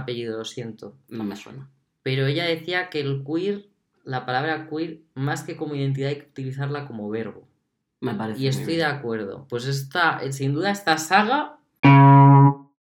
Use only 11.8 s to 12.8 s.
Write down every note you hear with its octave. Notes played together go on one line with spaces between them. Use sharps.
C#3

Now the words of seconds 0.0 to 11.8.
apellido, lo siento. No me suena. Pero ella decía que el queer, la palabra queer, más que como identidad hay que utilizarla como verbo. Me parece. Y estoy de acuerdo. Pues esta, sin duda, esta saga